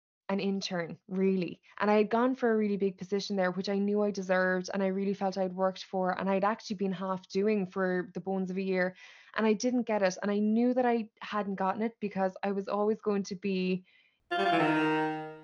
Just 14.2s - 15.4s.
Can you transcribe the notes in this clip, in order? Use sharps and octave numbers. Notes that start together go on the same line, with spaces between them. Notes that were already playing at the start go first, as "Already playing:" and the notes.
F4
G3
F4
E3
D#3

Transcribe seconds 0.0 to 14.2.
an intern, really. And I had gone for a really big position there, which I knew I deserved and I really felt I'd worked for. And I'd actually been half doing for the bones of a year. And I didn't get it. And I knew that I hadn't gotten it because I was always going to be